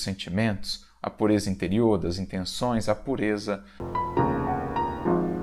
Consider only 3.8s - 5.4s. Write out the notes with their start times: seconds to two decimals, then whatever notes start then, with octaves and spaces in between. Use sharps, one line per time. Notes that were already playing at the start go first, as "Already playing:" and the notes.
Already playing: F1 F2
3.95 B5
4.17 F1 D#2 C#3 A#5
4.47 F#5
4.76 A#5
5.05 G#1 G#2 F3